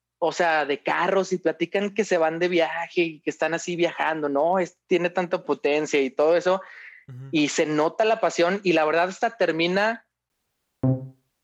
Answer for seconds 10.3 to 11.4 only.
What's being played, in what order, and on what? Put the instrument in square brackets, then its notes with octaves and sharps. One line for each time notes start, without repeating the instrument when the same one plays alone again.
[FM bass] C3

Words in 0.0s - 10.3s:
o sea, de carros y platican que se van de viaje y que están así viajando, no, es, tiene tanta potencia y todo eso, y se nota la pasión y la verdad esta termina,